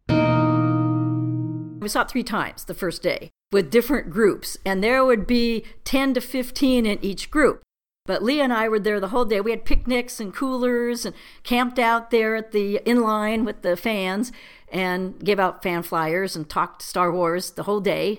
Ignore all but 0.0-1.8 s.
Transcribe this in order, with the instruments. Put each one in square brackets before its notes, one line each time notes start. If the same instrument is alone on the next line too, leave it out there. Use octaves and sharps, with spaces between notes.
[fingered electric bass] B2 E3 [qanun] A#3 D#4